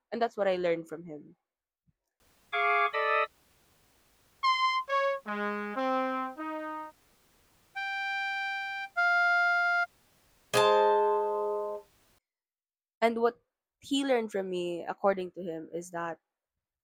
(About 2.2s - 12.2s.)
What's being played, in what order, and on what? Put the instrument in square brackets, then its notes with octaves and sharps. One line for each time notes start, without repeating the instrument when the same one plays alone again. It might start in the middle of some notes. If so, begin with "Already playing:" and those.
[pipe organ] G#4 F5 G#5 C#6 D6
A4 D5 D#5 B5 D#6 E6
[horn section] C6
C#5
G#3
C4
D#4
[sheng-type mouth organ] G5
F5
[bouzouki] G#3 C5 A5